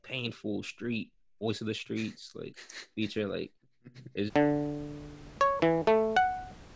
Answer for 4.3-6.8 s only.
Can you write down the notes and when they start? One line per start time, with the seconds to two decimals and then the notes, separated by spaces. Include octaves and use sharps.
4.36 D3
5.41 C#5
5.62 E3
5.87 A3
6.16 F#5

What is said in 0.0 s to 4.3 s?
painful street voice of the streets like feature. Like it's